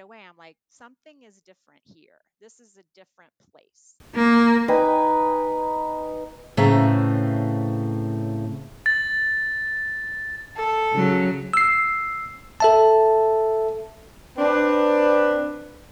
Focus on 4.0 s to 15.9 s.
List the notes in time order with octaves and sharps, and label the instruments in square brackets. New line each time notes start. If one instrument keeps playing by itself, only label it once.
[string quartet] A#3
[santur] D#4 B4 G5 G#5
[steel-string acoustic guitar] A2 C#3 A3 C4 B4 A#5
[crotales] A6
[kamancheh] A4
[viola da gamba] C#3 F#3
[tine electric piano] E6 C7
A4 E5 A5
[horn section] C4 D4 B4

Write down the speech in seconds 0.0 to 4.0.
away, I'm like, something is different here. This is a different place.